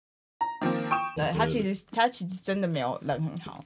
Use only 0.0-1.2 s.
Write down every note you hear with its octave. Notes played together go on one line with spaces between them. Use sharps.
A#5
D#3 F3 A#3 C4
G5 C#6 D#6 E7